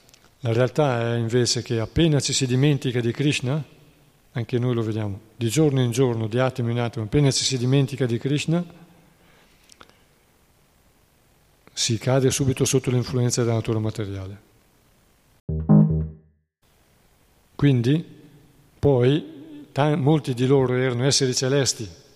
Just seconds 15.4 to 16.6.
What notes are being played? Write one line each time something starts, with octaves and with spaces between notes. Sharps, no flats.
D#2
D#3 G#3
D#2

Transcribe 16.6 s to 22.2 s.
Quindi, poi, t- molti di loro erano esseri celesti,